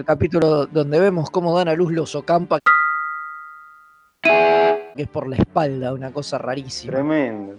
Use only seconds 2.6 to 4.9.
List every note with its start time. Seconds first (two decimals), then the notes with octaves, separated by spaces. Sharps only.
2.66 D#6 F6 B6
4.25 E4 G#4 D#7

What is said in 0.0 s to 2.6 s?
capítulo donde vemos cómo dan a luz los Ocampa,